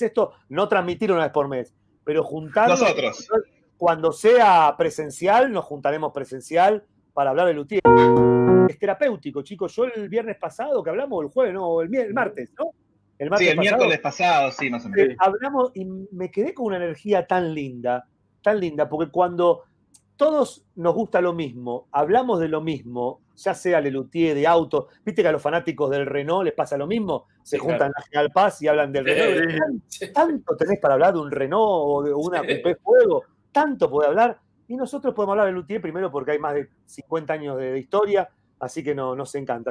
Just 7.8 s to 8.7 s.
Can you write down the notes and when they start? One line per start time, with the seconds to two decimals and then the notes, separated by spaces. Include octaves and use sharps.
7.85 B2 A#4 A#5
8.16 B2
8.47 F#3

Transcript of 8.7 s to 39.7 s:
Es terapéutico, chicos. Yo el viernes pasado, que hablamos, el jueves, no, el, el martes, ¿no? El Sí, martes el pasado, miércoles pasado, sí, más o menos. hablamos y me quedé con una energía tan linda, tan linda, porque cuando todos nos gusta lo mismo, hablamos de lo mismo, ya sea Lelutier de auto, viste que a los fanáticos del Renault les pasa lo mismo, se Sí, juntan a General Paz y hablan del Sí, Renault. sí. Tanto tenés para hablar de un Renault o de una Coupé Fuego, tanto puede hablar. Y nosotros podemos hablar de Lutier primero porque hay más de 50 años de, de historia, así que no, nos encanta.